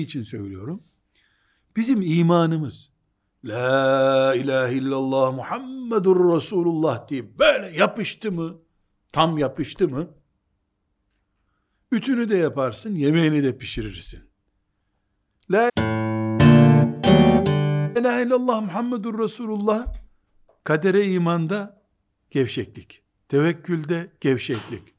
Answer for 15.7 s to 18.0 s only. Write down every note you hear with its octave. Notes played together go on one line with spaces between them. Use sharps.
A2
A#2 D3 A3 A#3 A4 A5
D#2 F#3 G3 A3 B3 G5
D3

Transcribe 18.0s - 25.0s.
ilahe illallah Muhammedur Resulullah kadere imanda gevşeklik, tevekkülde gevşeklik,